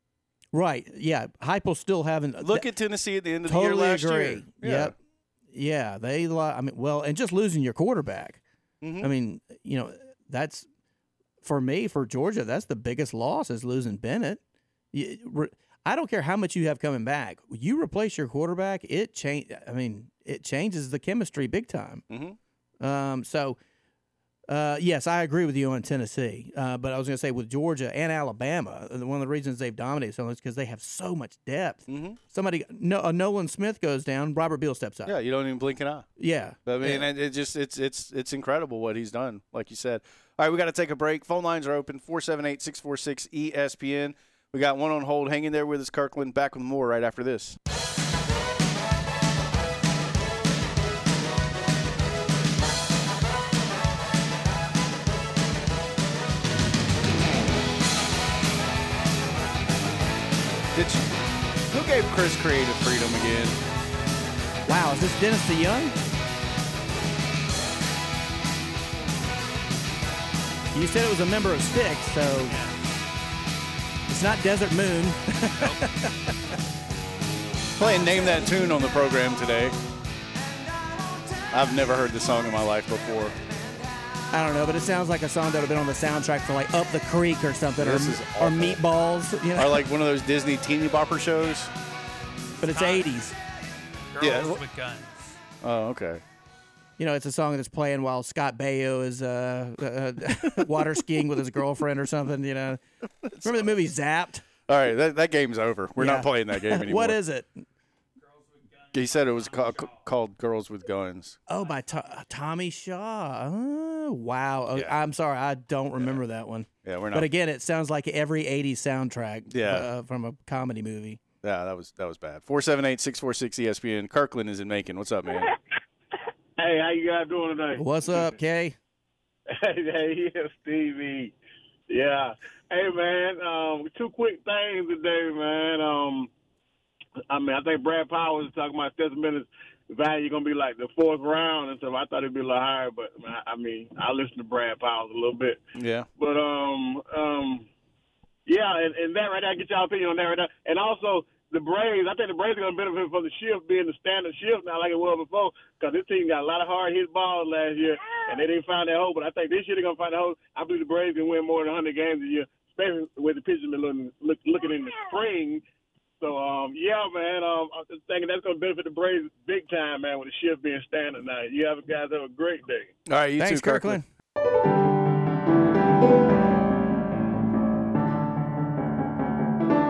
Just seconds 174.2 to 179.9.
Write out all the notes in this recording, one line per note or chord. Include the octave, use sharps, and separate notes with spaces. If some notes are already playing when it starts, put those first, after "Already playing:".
D5
B4
A4
D3 G3 G4
D3
D3
D3
D2 E3 E4
D3 E4
G3 G4
D3
B3 B4
D2
A1 G3 G4
A1
A1
A1
A2
A2
A1
A2
D3 D4
D3
D3
D3
D2
D2
D2
D2
E3 E4
D4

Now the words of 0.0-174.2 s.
Right? Yeah, Heupel still haven't. Look at Tennessee at the end of the year last agree. year. Yeah. Yep. Yeah, they. I mean, well, and just losing your quarterback. Mm-hmm. I mean, you know, that's for me for Georgia. That's the biggest loss is losing Bennett. I don't care how much you have coming back. You replace your quarterback, it change. I mean, it changes the chemistry big time. Mm-hmm. Um, so. Uh, yes, I agree with you on Tennessee, uh, but I was going to say with Georgia and Alabama, uh, one of the reasons they've dominated so much is because they have so much depth. Mm-hmm. Somebody, no, uh, Nolan Smith goes down, Robert Beal steps up. Yeah, you don't even blink an eye. yeah. I mean, Yeah. it just it's it's it's incredible what he's done. Like you said. All right, we got to take a break. Phone lines are open 478-646 ESPN. We got one on hold. hanging there with us, Kirkland. Back with more right after this. Did you, who gave Chris creative freedom again? wow, is this Dennis DeYoung? You said it was a member of Styx, so it's not Desert Moon. Playing Name That Tune on the program today. I've never heard the song in my life before. I don't know, but it sounds like a song that would have been on the soundtrack for like Up the Creek or something, This or, is or. Meatballs, you know. Or like one of those Disney teeny bopper shows. but it's '80s. Girls Yeah. with guns. Oh, okay. You know, it's a song that's playing while Scott Baio is uh, uh, water skiing with his girlfriend or something. You know, remember the movie Zapped? All right, that, that game's over. We're Yeah. not playing that game anymore. what is it? Girls with guns. He said it was ca- called Girls with Guns. Oh, by To- Tommy Shaw. Oh, wow. Oh, I'm sorry, I don't remember that one. Yeah, we're not. But again, it sounds like every '80s soundtrack. Yeah. uh, from a comedy movie. yeah, that was that was bad. Four seven eight six four six ESPN. Kirkland is in Macon. What's up, man? Hey, how you guys doing today? What's up, Kay? Hey, hey, yeah, Stevie. Yeah. Hey, man. Um, two quick things today, man. Um, I mean, I think Brad Powers was talking about Stetson Bennett's value going to be like the fourth round and stuff. I thought it'd be a little higher, but I mean, I listened to Brad Powers a little bit. Yeah. But um, um, yeah, and, and that right there, get y'all opinion on that right there. And also the Braves, I think the Braves are going to benefit from the shift being the standard shift now, like it was before, because this team got a lot of hard hit balls last year, and they didn't find that hole. But I think this year they're going to find that hole. I believe the Braves can win more than 100 games a year, especially with the pitchers been looking, look, looking in the spring. So um, yeah, man, um, I'm just thinking that's going to benefit the Braves big time, man, with the shift being standard now. You have guys have a great day. All right, you Thanks, too, Kirkland. Kirkland.